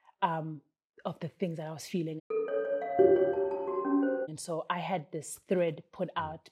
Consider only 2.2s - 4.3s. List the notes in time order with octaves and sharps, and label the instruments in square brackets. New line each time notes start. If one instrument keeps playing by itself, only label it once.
[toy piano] A4
C#5
C#5
F5
[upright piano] G4 [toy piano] C#5
[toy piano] C#5
A5
A5
F#4
C#4
C5